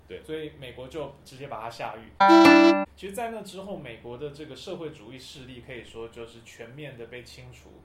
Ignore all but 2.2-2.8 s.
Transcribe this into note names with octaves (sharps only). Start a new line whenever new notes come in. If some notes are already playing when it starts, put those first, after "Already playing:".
Already playing: G3
E4
D4